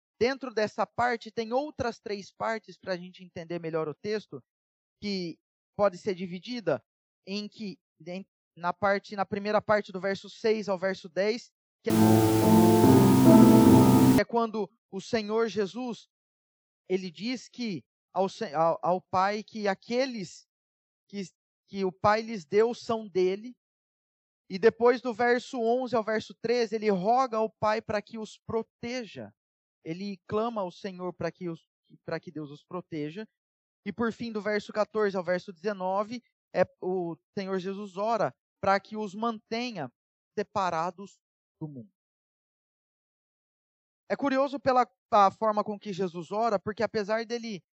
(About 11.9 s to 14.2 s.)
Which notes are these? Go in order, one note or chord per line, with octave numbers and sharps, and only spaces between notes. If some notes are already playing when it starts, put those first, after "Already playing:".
Already playing: A2 F3 A3 E4
A2
F3 A3 E4
C2
B2 A3 E4
C2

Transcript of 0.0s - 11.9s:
dentro dessa parte, tem outras três partes para a gente entender melhor o texto, que pode ser dividida em que, em, na parte, na primeira parte do verso 6 ao verso 10, que